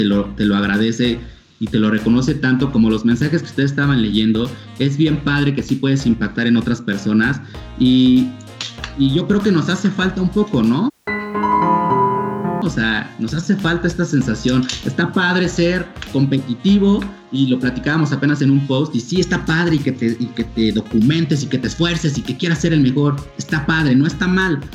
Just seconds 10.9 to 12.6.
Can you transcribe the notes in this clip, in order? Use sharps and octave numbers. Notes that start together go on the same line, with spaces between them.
G#3 B6
G#3 C6
B5
C6
F3 B5
C3 B5
G#3
F3